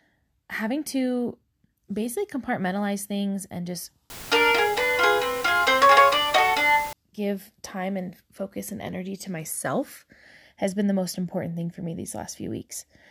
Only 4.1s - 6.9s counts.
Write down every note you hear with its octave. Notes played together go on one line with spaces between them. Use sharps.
D4 A#4
F4
G#4
D4 B4
F4 G#4
C4
F4 G#4
C4 C5
C#5
F4 G#4
C#5
D4 D5
F#4 A4 D#5
D4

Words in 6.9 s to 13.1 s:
give time and focus and energy to myself has been the most important thing for me these last few weeks.